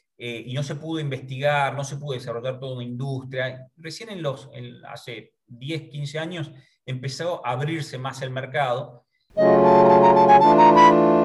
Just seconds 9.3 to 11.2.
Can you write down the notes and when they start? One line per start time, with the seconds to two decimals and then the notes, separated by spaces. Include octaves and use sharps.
9.37 C#3 F#3 A3 C#4 F4 D#5
9.63 A5
9.85 A#5
9.88 A5
10.02 A#5
10.15 A5
10.27 G#5
10.40 E3 A3 D4 F4 A5
10.57 A#5
10.75 B5